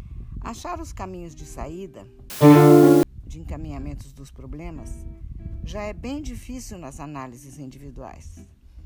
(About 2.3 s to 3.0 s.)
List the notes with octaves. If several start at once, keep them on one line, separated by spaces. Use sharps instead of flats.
D3 D4
F4
F4
C#4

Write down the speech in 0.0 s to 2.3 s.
Achar os caminhos de saída,